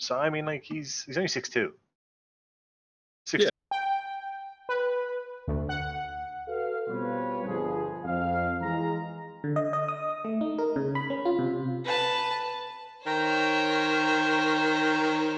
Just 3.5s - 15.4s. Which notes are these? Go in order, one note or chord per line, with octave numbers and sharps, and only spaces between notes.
G5
B4
D2
F#5
F#4 A4 B4 F5
B2 G3 C4 F4 B4 C#5
G1 F3 G#4
F2 F5
E3 G#3 A#5
D3
D#5
D#5
D#6
A3
D#4
A#4
C#3
B5
C#4
F4
C3
B4 A5
D#3 C5 C#5 G5 A#5